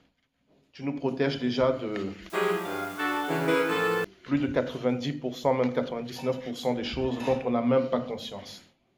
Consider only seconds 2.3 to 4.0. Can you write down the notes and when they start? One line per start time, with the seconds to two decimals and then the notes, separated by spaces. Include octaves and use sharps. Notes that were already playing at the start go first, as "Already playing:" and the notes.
2.33 F3 F#3 G#3 E4 G4 G#4
2.65 G2 F5
2.99 D4 F#4 A4
3.28 C#3 E3
3.47 C#4 E4 G#4 A#4 B4
3.69 A2 F3 A#3 A4